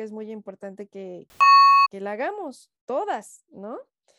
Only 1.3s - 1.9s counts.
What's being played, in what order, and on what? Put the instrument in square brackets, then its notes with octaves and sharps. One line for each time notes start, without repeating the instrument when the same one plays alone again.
[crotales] C#6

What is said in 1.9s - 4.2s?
que la hagamos todas, ¿no?